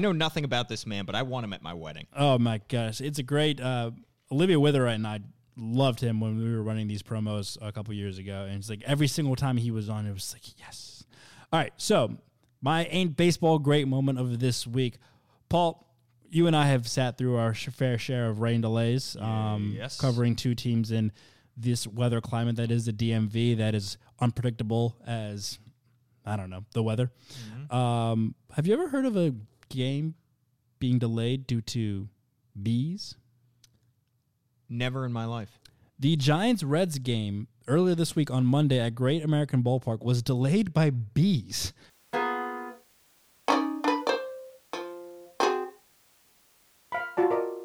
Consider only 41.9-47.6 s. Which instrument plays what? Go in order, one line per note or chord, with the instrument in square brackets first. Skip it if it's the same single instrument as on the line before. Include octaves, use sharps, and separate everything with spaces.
[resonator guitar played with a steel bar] A#3 B3 F4 G#4
[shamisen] C#4 D#4 D5
D4 B4
C5 D5
F3
C4 F#4 G#4
[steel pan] F5 B5
F4 F#4 D5 A5
A#4 D5 D#5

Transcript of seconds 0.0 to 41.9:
know nothing about this man, but I want him at my wedding. Oh my gosh, it's a great. Uh, Olivia Witherite and I loved him when we were running these promos a couple years ago, and it's like every single time he was on, it was like yes. All right, so my ain't baseball great moment of this week, Paul. You and I have sat through our fair share of rain delays, um, Yes. covering two teams in this weather climate that is the DMV, that is unpredictable as I don't know the weather. Um, have you ever heard of a game being delayed due to bees? Never in my life. The Giants Reds game earlier this week on Monday at Great American Ballpark was delayed by bees.